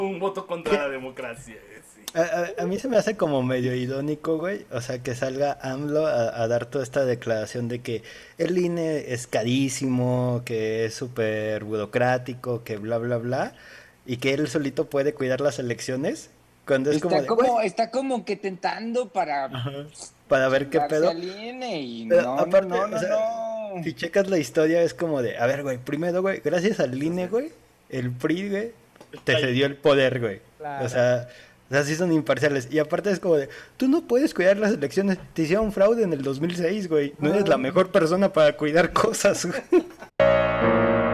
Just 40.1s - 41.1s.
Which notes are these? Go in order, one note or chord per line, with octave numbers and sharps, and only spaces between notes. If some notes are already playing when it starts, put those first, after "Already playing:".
A#1 C#5 D#5
A2 F3 A#3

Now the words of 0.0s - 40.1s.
un voto contra la democracia. A, a- a mí se me hace como medio irónico, güey. O sea, que salga AMLO a, a dar toda esta declaración de que el INE es carísimo, que es súper burocrático, que bla, bla, bla. Y que él solito puede cuidar las elecciones. Cuando es como, Está de, como, güey, está como que tentando para ajá, para ver qué pedo. al INE y no, no, aparte, no, no, o sea, no. Si checas la historia, es como de, a ver, güey, primero, güey, gracias al INE, güey, el PRI, güey, te cedió el poder, güey. Claro. O sea, o sea, sí son imparciales. Y aparte es como de, tú no puedes cuidar las elecciones. Te hicieron fraude en el 2006, güey. No eres la mejor persona para cuidar cosas, güey.